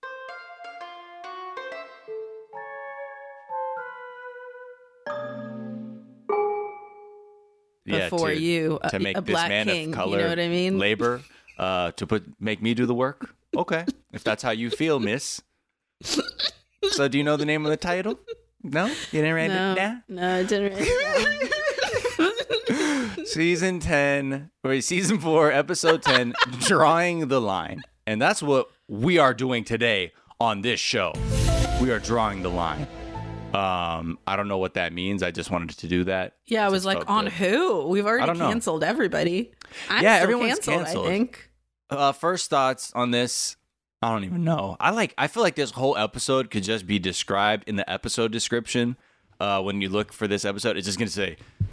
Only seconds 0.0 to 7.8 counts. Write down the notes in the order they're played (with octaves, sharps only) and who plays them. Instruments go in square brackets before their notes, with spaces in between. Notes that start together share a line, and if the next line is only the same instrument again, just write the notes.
[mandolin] C5
F5
F5
F4
F#4
C5
E5
[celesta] A4
[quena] C#5 [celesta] G#5 A#5 A6
[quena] C5 [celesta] A5
[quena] B4 [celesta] F6 F#6
[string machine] B2 A3 C4 [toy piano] D5 D#6
[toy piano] G#4 G#5